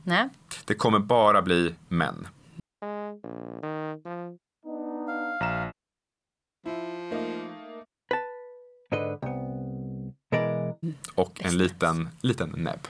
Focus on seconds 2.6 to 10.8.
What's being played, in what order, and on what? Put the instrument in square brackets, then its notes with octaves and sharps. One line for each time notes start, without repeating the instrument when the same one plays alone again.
[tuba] G#3
A#1
D#3
F3
[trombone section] B3 D4 D#4
[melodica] F5
[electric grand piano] A#1 A#5 E7
[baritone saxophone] F3 [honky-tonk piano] E4
[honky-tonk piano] A3 A#3 D#4
[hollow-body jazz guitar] B4 A5
G#2 D3 B4 D#5
C2 B3
B2 E3 G#3 A#4 D5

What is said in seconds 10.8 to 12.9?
Och en liten, liten näbb.